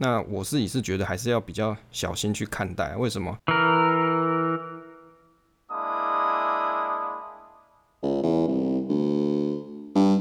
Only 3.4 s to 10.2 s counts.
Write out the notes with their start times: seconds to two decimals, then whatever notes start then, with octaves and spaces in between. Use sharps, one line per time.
3.48 E3 A#4
5.72 G#3 A#3 D4 E4 D#6
8.03 C#2
8.23 E2
8.48 C2
8.89 D2
9.96 G2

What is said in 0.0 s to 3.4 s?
那我自己是觉得还是要比较小心去看待。为什么？